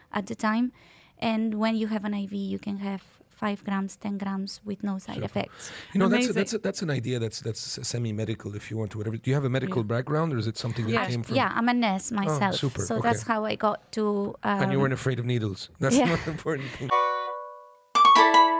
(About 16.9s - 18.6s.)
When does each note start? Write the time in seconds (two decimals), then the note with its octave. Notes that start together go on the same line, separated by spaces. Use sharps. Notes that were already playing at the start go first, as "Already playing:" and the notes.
Already playing: F#4 B4 D5 C#6
17.95 D6
18.05 C#6
18.15 E4 A4 D5 B5
18.34 B5